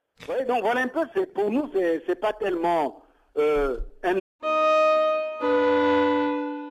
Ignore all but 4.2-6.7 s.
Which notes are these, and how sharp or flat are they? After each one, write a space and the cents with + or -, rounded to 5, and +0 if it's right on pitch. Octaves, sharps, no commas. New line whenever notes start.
D#4 +0 D#5 +0
D4 -5 B4 +5